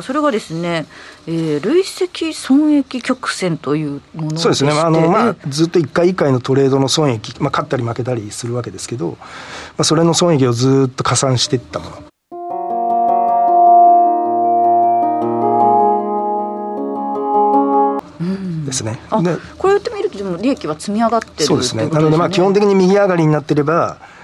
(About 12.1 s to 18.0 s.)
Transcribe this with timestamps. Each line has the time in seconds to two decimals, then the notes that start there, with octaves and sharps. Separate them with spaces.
12.32 F4
12.50 F#3
12.70 A#3
12.90 A#3
13.08 F#3
13.28 A#3
13.48 F4
13.66 A#3
13.86 D#4
14.06 D#4
14.25 A#2
14.44 A#4
14.64 A#2
14.83 A#4
15.02 D#4
15.22 A#2
15.42 G#4
15.60 G#3
15.80 G#3
15.99 G#3
16.18 G#3
16.38 G#3
16.57 G#4
16.77 C#4
16.95 G#3
17.15 G#3
17.34 G#3
17.53 C#4
17.73 G#4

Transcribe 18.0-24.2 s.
のですね、うん、でこれやってみるとでも利益は積み上がってるそうですね、ね、なのでまあ基本的に右上がりになってれば、